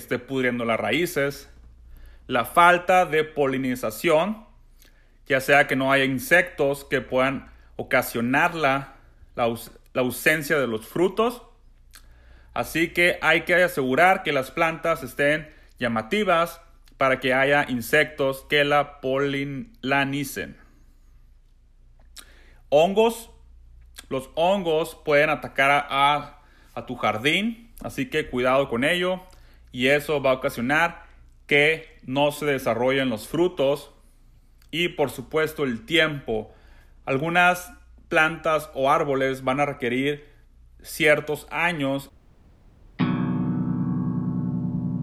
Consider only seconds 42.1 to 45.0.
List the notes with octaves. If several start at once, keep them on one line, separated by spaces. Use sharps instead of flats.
F2 B2 D3 D#3 F#3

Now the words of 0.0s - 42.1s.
esté pudriendo las raíces. La falta de polinización, ya sea que no haya insectos que puedan ocasionar la, la ausencia de los frutos Así que hay que asegurar que las plantas estén llamativas para que haya insectos que la polinicen. Hongos. Los hongos pueden atacar a, a tu jardín, así que cuidado con ello y eso va a ocasionar que no se desarrollen los frutos y por supuesto el tiempo. Algunas plantas o árboles van a requerir ciertos años